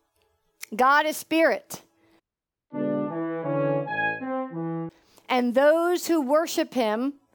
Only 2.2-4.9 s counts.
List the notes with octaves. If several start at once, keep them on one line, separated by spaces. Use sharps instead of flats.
B2 D3 G#3 B3 D4
E3
D3 E3 C#4
A1 G#5
C4
E3